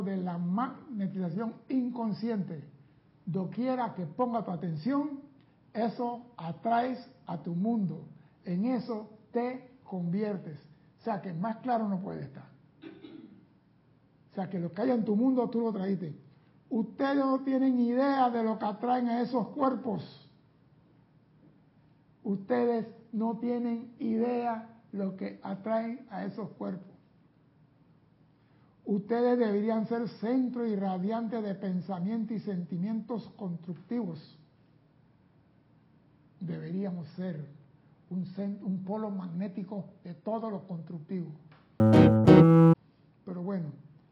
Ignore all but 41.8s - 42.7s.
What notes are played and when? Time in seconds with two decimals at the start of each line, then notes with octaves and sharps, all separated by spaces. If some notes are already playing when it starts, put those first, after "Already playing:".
Already playing: A2
41.93 D#2 D#3 F#3 B3 D#4
42.27 D#2 D#3 E3 F#3 B3 D#4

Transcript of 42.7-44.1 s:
Pero bueno,